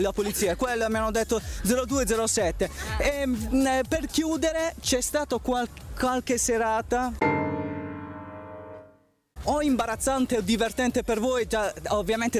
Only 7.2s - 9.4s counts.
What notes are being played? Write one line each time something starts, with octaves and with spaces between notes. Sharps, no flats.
F#1 G#2 D3 A#4 A5 C7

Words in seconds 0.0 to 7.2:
la polizia, quello mi hanno detto 0207. E mh, eh, per chiudere c'è stato qual- qualche serata